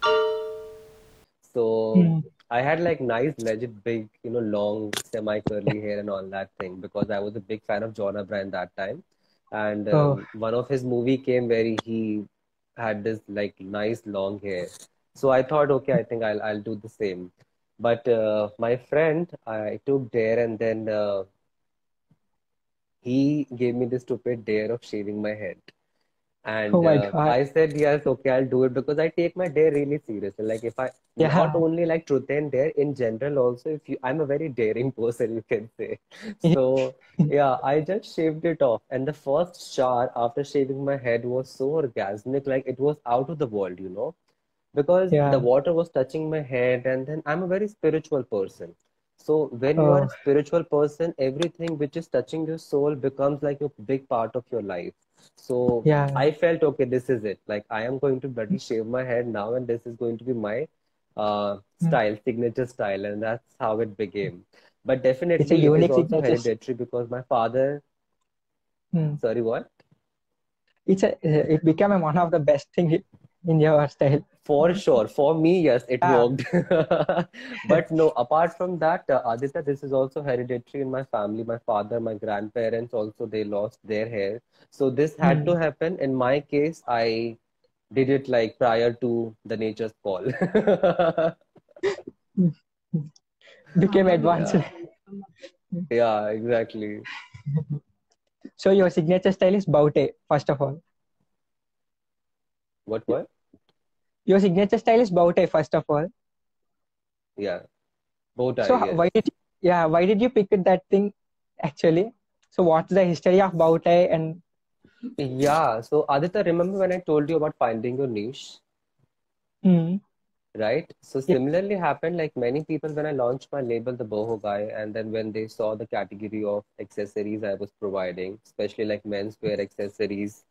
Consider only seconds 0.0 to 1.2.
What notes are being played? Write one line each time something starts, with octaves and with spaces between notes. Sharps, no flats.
A4 D#5 A#5 D6 F6